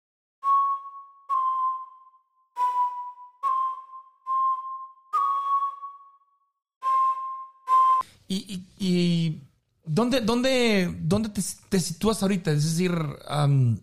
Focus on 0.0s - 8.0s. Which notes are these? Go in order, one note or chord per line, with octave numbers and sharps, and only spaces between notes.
C#6
C#6
C6
B5
C#6
C6
C6
D#6
C#6
C6
C6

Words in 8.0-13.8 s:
Y, y, ¿dónde, dónde, dónde te, te, sitúas ahorita? Es decir,